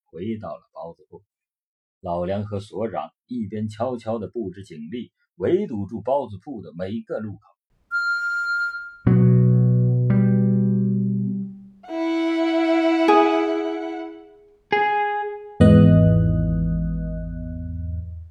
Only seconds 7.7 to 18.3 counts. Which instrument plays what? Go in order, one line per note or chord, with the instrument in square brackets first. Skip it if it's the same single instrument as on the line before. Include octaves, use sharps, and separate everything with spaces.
[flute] F6
[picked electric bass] B2 [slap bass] F#3
[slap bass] G3
[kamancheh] E4 F#5
[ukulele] G#4
[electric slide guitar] G#4
[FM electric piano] G#1 E2 G#2 B3 D#5 F#6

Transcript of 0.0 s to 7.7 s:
回到了包子铺，老梁和所长一边悄悄地布置警力，围堵住包子铺的每个路口，